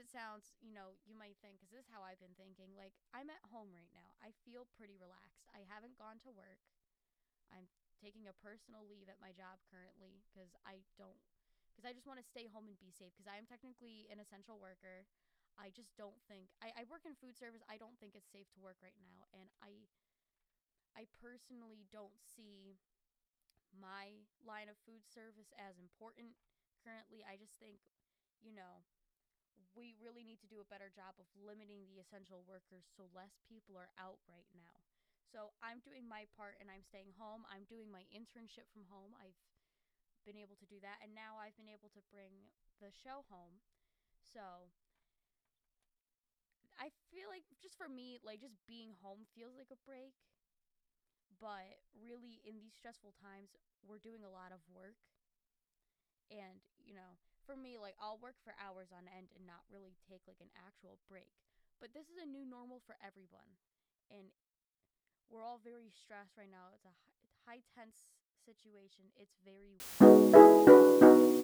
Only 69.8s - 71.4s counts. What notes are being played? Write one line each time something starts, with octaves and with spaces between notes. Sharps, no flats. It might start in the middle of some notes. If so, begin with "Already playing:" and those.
G#3 B3 D#4 F#4
E4 G#4 B4 E5
D4 F#4 B4
B3 D#4 F#4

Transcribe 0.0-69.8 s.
it sounds, you know, you might think, is this is how I've been thinking? Like, I'm at home right now. I feel pretty relaxed. I haven't gone to work. I'm taking a personal leave at my job currently because I don't, because I just want to stay home and be safe because I am technically an essential worker. I just don't think, I, I work in food service. I don't think it's safe to work right now. And I, I personally don't see my line of food service as important currently. I just think, you know, we really need to do a better job of limiting the essential workers so less people are out right now. So I'm doing my part and I'm staying home. I'm doing my internship from home. I've been able to do that and now I've been able to bring the show home. So I feel like just for me, like just being home feels like a break. But really, in these stressful times, we're doing a lot of work. And, you know, for me, like I'll work for hours on end and not really take like an actual break. But this is a new normal for everyone. And we're all very stressed right now. It's a high, high tense situation. It's very